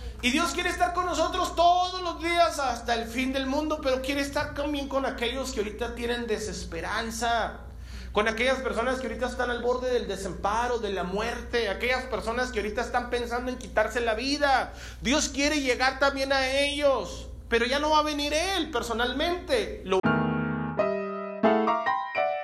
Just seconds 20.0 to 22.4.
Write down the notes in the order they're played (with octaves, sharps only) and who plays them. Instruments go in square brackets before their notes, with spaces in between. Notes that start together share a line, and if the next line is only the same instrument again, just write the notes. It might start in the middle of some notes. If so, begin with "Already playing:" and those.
[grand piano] E2 D#3 A3 F6
G3 D#5 E5
A3 E4 G#4 A4 F5 F#5
E5 F5 A#5 C#6 D6
G5 B5 C6 A#6
D5 E5 F#5 D7